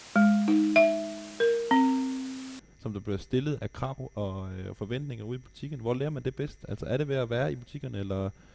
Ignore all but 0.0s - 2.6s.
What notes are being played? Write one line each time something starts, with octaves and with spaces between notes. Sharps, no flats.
G#3
D#4
E5
A#4
C4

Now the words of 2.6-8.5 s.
som der bliver stillet af krav og, øh, og forventninger ude i butikken. Hvor lærer man det bedst? Altså er det ved at være i butikkerne, eller,